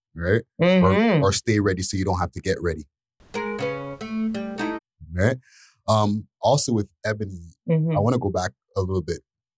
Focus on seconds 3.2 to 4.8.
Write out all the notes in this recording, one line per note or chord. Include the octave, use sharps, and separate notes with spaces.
G#3 A#4
C#3 C#4 B4
A3
G3
A3 D#4 E4